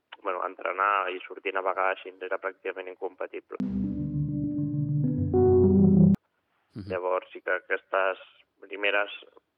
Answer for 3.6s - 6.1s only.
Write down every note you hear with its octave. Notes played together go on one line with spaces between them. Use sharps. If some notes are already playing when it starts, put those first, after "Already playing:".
Already playing: G3 B3
D2
D4
D3
D3
D4
D4
D3
D3
D3
B3
F#2
F#4
F#2
G3
E3
E3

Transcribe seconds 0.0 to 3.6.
bueno, entrenar i sortir a navegar així era pràcticament incompatible.